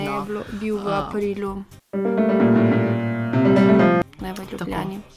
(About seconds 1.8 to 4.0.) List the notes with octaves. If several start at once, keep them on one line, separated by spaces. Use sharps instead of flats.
G3
A#3
A3
G3
A#2
A2
A#2
C3
G3
G3
A3
F3